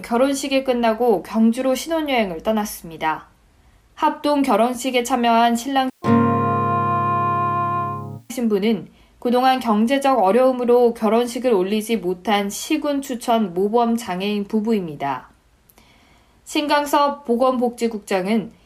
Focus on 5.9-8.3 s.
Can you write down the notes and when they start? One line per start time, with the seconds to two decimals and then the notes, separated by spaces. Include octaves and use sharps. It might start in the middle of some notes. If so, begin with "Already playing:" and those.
6.04 G#2 C#3 A#3 F4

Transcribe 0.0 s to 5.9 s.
결혼식이 끝나고 경주로 신혼여행을 떠났습니다. 합동 결혼식에 참여한 신랑